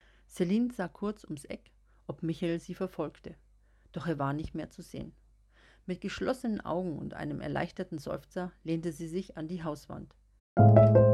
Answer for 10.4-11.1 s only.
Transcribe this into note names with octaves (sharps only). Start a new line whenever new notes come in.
A2 G#3 F5
E5
C5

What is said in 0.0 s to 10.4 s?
Celine sah kurz ums Eck, ob Michael sie verfolgte. Doch er war nicht mehr zu sehen. Mit geschlossenen Augen und einem erleichterten Seufzer lehnte sie sich an die Hauswand.